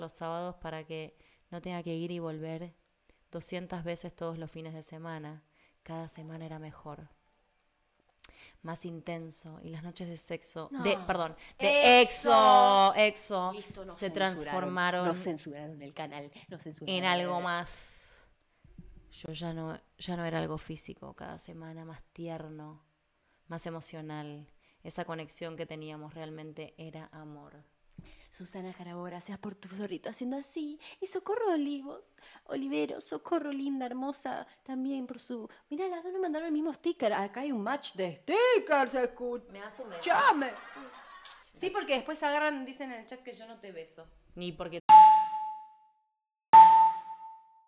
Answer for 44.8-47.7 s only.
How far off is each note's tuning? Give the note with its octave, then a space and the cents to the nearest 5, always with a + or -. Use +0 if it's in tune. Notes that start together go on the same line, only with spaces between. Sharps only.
A5 -30
A5 +15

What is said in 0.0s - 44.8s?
los sábados para que no tenga que ir y volver 200 veces todos los fines de semana. Cada semana era mejor. Más intenso y las noches de sexo, de, perdón, de Exo. exo, se transformaron Nos censuraron el canal. Nos censuraron. en algo más. Yo ya no, ya no era algo físico, cada semana más tierno, más emocional. Esa conexión que teníamos realmente era amor. Susana Jarabo, gracias por tu florito haciendo así. Y socorro Olivos, Olivero, socorro linda, hermosa, también por su. Mira, las dos nos mandaron el mismo sticker. Acá hay un match de stickers, Me un beso. escuchame. Sí, porque después agarran, dicen en el chat que yo no te beso. Ni porque